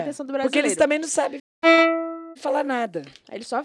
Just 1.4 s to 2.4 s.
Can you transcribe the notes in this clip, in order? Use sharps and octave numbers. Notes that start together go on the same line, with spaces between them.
E4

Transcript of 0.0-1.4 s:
a É, atenção do Porque brasileiro. eles também não sabem